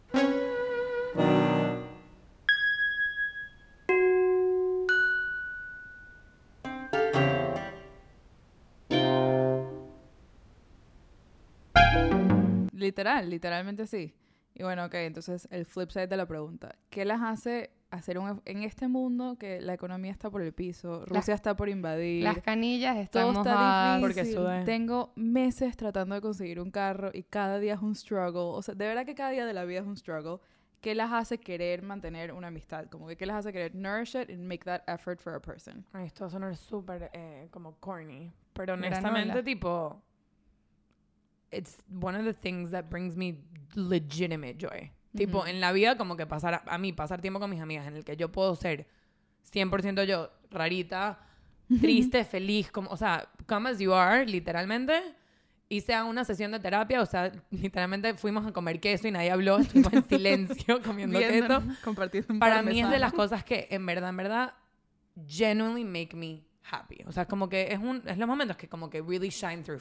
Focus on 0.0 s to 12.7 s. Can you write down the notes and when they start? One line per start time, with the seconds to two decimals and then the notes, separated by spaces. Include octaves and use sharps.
0.14 C4 C#4 B4 C#5
1.16 B2 D#3 F#3 D4
2.49 G#6
3.89 F#4
4.89 F#6
6.65 C4
6.93 G4 A4 F5
7.13 E2 C#3 C4 G4 C#5
7.56 G3
8.91 C3 D#4 F4 G5
11.76 D1 F5 G5 G#5
11.92 D4 E4 B4
12.11 F#3 G3 A#3
12.30 G#2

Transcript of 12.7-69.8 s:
Literal, literalmente sí. Y bueno, ok, entonces el flip side de la pregunta. ¿Qué las hace hacer un... En este mundo que la economía está por el piso, Rusia está por invadir, Las canillas están todo está difícil. Porque. Tengo meses tratando de conseguir un carro y cada día es un struggle. O sea, de verdad que cada día de la vida es un struggle. ¿Qué las hace querer mantener una amistad? Como que ¿qué las hace querer nourish it and make that effort for a person? Ay, esto va a sonar súper eh, como corny, pero honestamente, tipo, it's one of the things that brings me legitimate joy. Tipo, Ujú. en la vida, como que pasar, a, a mí, pasar tiempo con mis amigas, en el que yo puedo ser 100% yo, rarita, triste, feliz, como, o sea, come as you are, literalmente. Hice una sesión de terapia, o sea, literalmente fuimos a comer queso y nadie habló, estuvimos en silencio comiendo queso compartiendo un para mí es de las cosas que en verdad, en verdad, genuinely make me happy. O sea, como que es, un, es los momentos que como que really shine through